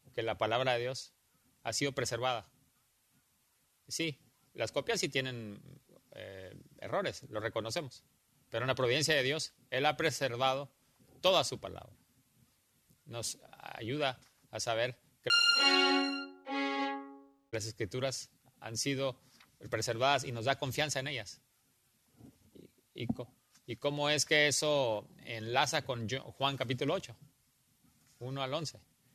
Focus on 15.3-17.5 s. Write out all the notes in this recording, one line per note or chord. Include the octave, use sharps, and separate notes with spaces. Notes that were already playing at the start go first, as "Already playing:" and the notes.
Already playing: F6
C#4 F#4
C#4 G#4